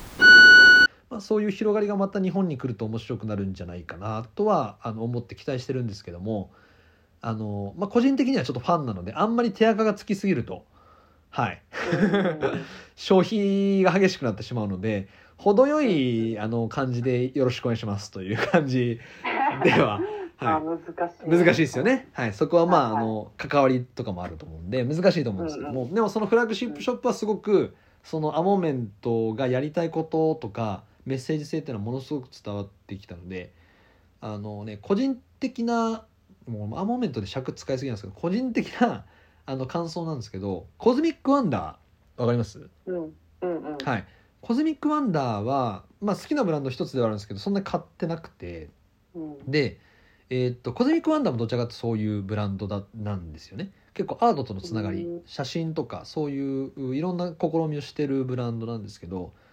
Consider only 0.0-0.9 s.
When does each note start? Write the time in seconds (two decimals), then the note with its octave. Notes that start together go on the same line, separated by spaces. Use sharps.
0.22 F#6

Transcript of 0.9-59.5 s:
まあ、そういう広がりがまた日本に来ると面白くなるんじゃないかなとはあの思って期待してるんですけどもあの、まあ、個人的にはちょっとファンなのであんまり手垢がつきすぎるとはい。消費が激しくなってしまうので程よいあの感じでよろしくお願いしますという感じでは、あは難しい。い、難しいですよね、はい、そこはまああはい。の関わりとかもあると思うんで難しいと思うんです。けども、でもそのフラッグシップショップはすごくそのアモーメントがやりたいこととかメッセージ性っていうのはものすごく伝わってきたのであのね個人的なもうアモーメントで尺使いすぎなんですけど個人的なあの感想なんですけどコズミックワンダーわかります？うん。うんうん。はい、コズミックワンダーは、まあ、好きなブランド一つではあるんですけどそんなに買ってなくて。うん。で、えーっとコズミックワンダーもどちらかというとそういうブランドだなんですよね。結構アートとのつながりうん。写真とかそういういろんな試みをしてるブランドなんですけど